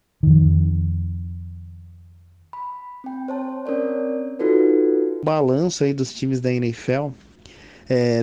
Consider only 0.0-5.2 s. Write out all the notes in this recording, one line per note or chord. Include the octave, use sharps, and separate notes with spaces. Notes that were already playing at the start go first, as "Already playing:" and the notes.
F2 D#3
B5
C4 G5
C5 C#5 A5
C4 C#4 A#4 C#5 D5
D#4 F4 F#4 A4 B4